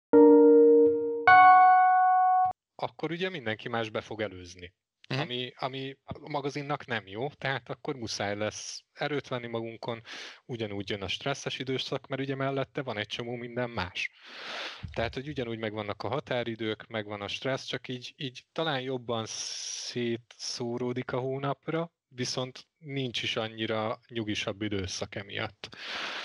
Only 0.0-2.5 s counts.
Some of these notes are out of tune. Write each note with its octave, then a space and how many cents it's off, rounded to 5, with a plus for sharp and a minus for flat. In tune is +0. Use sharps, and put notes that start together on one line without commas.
D4 +0 A#4 +0
F#5 +0 C#6 +0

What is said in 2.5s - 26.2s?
akkor ugye mindenki más be fog előzni. Uh-huh. Ami, ami a magazinnak nem jó, tehát akkor muszáj lesz erőt venni magunkon, ugyanúgy jön a stresszes időszak, mert ugye mellette van egy csomó minden más. Tehát, hogy ugyanúgy megvannak a határidők, megvan a stressz, csak így, így talán jobban szétszóródik a hónapra, viszont nincs is annyira nyugisabb időszak emiatt.